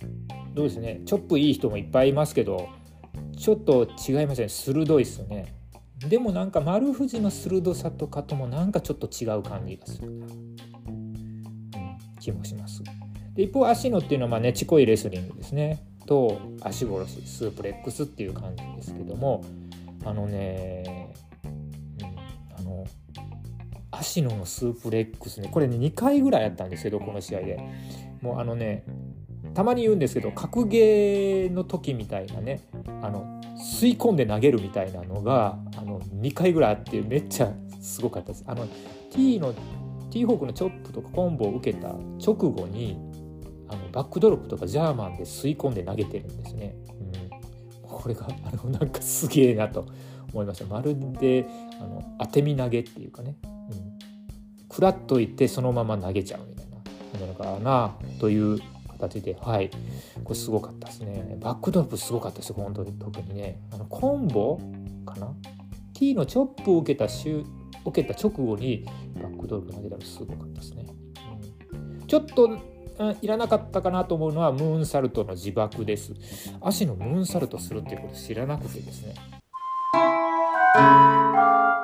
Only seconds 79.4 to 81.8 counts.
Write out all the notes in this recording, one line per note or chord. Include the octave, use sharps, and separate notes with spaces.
C6
E4 G#5 C#6
F#5 C6 G6
C#3 A3 B5 C6
F5 G5 D6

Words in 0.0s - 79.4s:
どうですね、チョップいい人もいっぱいいますけど、ちょっと違いますね鋭いですよね。でもなんか丸藤の鋭さとかともなんかちょっと違う感じがする。な、うん、気もします。で一方足野っていうのはまあねちこいレスリングですね。と足殺しスープレックスっていう感じですけども。あのね、うん、あの足野のスープレックスね。これね2回ぐらいやったんですけどこの試合で。もうあのねたまに言うんですけど格ゲーの時みたいなね あの吸い込んで投げるみたいなのがあの2回ぐらいあってめっちゃすごかったです。あの T の T ホークのチョップとかコンボを受けた直後に あのバックドロップとかジャーマンで吸い込んで投げてるんですね。うん、これがあのなんかすげえなと思いました。まるであの当て身投げっていうかね、うん、クラッといってそのまま投げちゃうみたいななのかなという形で、はい。これすごかったですね。バックドロップすごかったですよ、本当に。特にね。あの、コンボかな ?T のチョップを受けた受けた直後に バックドロップ投げたらすごかったですね。うん、ちょっと、いらなかったかなと思うのはムーンサルトの自爆です。足のムーンサルトするっていうこと知らなくてですね。